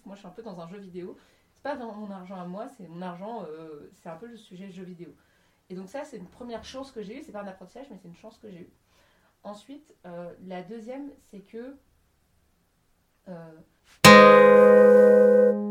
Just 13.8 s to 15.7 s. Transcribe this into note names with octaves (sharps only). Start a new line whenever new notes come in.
G#3 B4 C5 D#5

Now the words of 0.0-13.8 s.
Moi, je suis un peu dans un jeu vidéo. C'est pas mon argent à moi, c'est mon argent, euh, c'est un peu le sujet jeu vidéo. Et donc ça, c'est une première chance que j'ai eue. C'est pas un apprentissage, mais c'est une chance que j'ai eue. Ensuite, euh, la deuxième, c'est que, euh,